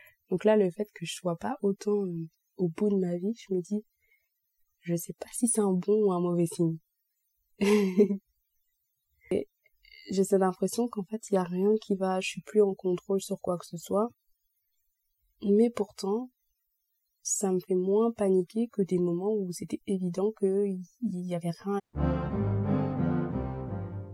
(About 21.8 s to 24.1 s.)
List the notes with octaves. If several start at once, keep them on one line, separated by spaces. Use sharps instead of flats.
D2 D3 F3 C4
G#1 G#2 G3
G2 D3 G#3 C4
F2 D3 F3 B3
C2 C3 G3 C4
G#1 G2 F3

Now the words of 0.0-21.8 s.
Donc là, le fait que je sois pas autant euh, au bout de ma vie, je me dis, je sais pas si c'est un bon ou un mauvais signe. j'ai cette impression qu'en fait, il y a rien qui va, je suis plus en contrôle sur quoi que ce soit. Mais pourtant, ça me fait moins paniquer que des moments où c'était évident qu'il y avait rien